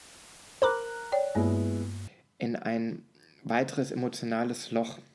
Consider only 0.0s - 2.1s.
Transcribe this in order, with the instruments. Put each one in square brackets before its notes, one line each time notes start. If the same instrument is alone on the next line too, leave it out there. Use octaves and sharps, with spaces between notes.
[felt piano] A#4 A#5 F#6 [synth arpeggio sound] C5 B5 D6
[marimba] C#5 D5 G5
[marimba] G2 A#3 [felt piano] G#3 B3 E4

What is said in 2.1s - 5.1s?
in ein weiteres emotionales Loch,